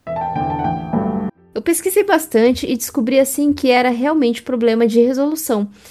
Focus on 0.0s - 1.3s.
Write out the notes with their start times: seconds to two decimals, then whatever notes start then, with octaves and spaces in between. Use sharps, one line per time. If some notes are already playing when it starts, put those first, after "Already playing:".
0.06 E1 E5
0.16 A5
0.21 G5
0.35 D3 G5
0.40 E2
0.50 A5
0.59 F#5
0.64 A1 G5
0.93 G2 F#3 A3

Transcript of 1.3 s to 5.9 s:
Eu pesquisei bastante e descobri assim que era realmente problema de resolução.